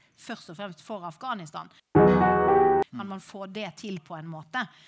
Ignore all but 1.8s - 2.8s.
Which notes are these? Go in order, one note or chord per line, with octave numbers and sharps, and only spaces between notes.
E2 B2 F#3 F#4
F#4
G4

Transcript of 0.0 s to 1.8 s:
først og fremst for Afghanistan?